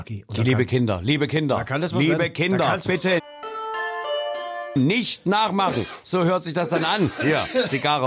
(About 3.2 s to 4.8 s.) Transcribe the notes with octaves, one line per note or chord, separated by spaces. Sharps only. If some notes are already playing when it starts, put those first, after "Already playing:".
Already playing: D4
A4
F4
D5
F4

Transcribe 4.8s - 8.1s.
nicht nachmachen. So hört sich das dann an. Hier, Zigarre